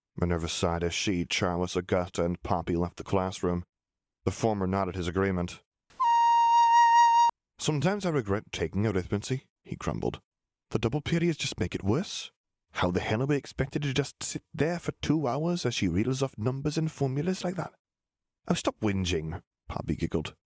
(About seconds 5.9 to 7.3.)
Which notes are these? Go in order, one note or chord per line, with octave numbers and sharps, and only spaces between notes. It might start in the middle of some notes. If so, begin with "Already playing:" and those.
C6
A#5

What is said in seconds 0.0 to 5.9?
Minerva sighed as she, Charles, Augusta, and Poppy left the classroom. The former nodded his agreement.